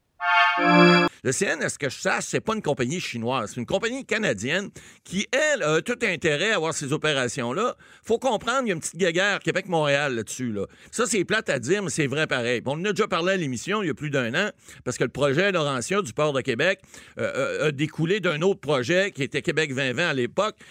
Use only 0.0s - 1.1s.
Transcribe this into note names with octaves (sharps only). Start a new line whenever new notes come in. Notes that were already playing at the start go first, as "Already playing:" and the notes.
F5 A5 C#6 D#6 F6 G6
F3 D4 F4 E6 G#6 D7